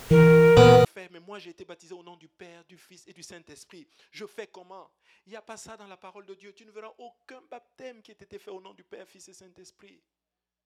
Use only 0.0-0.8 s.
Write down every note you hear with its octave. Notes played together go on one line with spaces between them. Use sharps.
E3 A#4
A#2 B3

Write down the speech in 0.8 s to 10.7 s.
fais? Mais moi, j'ai été baptisé au nom du Père, du Fils et du Saint-Esprit. Je fais comment? Il n'y a pas ça dans la parole de Dieu. Tu ne verras aucun baptême qui ait été fait au nom du Père, Fils et Saint-Esprit.